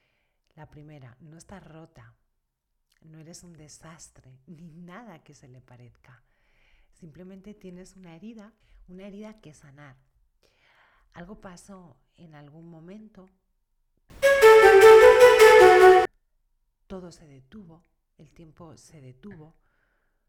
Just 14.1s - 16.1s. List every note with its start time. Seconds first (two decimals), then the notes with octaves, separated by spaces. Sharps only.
14.23 C#5
14.42 A4
14.62 G4
14.82 A4
15.01 B4
15.20 B4
15.40 A4
15.60 F#4
15.80 F#4